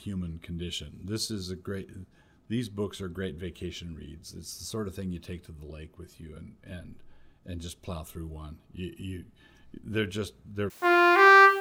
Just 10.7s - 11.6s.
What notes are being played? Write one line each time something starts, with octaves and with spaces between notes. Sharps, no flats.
F4
G4